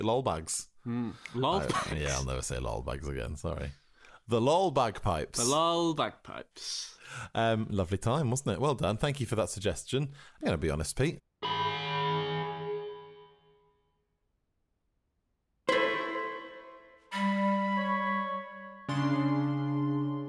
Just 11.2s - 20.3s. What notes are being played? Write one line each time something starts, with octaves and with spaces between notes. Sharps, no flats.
G#4 B5
A3 E4 C5
G3 B5
C#5
C#3 D4 C6